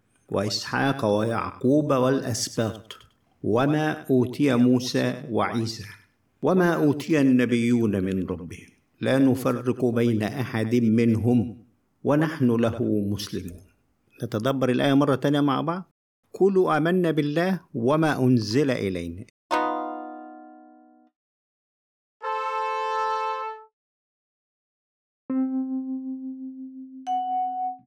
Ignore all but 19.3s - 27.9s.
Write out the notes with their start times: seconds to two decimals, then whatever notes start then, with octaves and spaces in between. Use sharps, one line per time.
19.51 B3 D#4 F4
22.24 A4 C5
25.30 C4
27.07 F#5